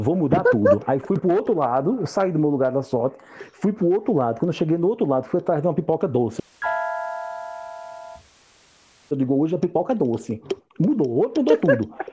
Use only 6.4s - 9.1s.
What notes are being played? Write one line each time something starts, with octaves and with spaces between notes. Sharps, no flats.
E5 F5 A5 B5 F6 G#6